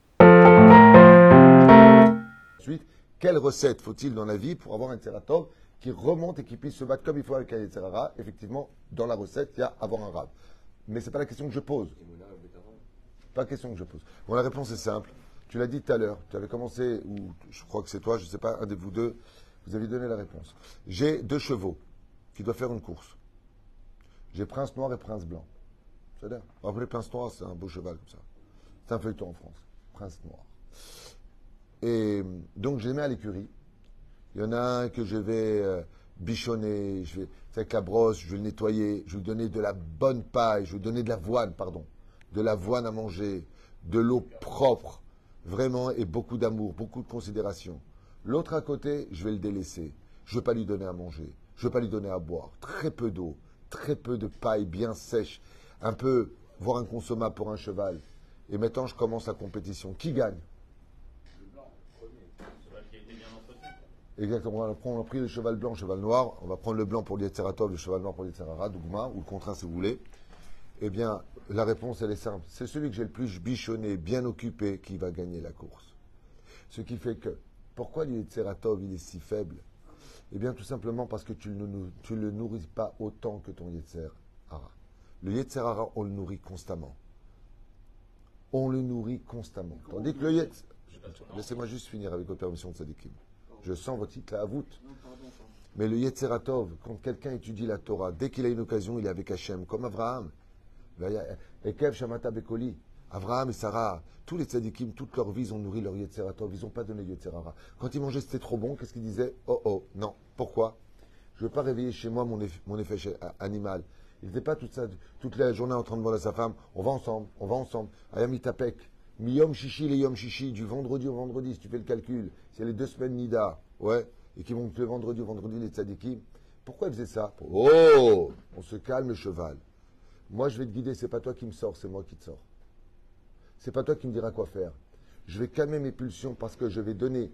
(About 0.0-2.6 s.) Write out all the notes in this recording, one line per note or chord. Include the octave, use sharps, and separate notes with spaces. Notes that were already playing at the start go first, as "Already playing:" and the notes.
F3 A4
A4
A2
A#4
F3 C5
C3
A3 A#4